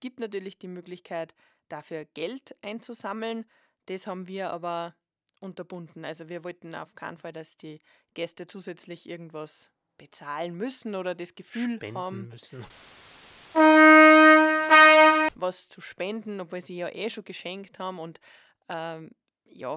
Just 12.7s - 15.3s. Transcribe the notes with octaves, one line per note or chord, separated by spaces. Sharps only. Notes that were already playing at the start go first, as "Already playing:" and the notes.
D#4
D#4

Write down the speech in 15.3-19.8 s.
was zu spenden, obwohl sie ja eh schon geschenkt haben. Und ähm, ja,